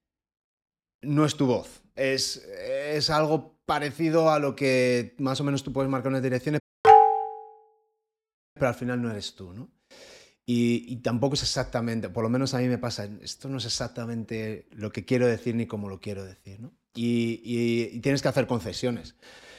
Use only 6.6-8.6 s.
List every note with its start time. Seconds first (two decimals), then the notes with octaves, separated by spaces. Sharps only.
6.85 A4 G5 G#5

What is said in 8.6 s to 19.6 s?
pero al final no eres tú, ¿no? Y, tampoco es exactamente, por lo menos a mí me pasa, esto no es exactamente lo que quiero decir ni cómo lo quiero decir, ¿no? Y, tienes que hacer concesiones.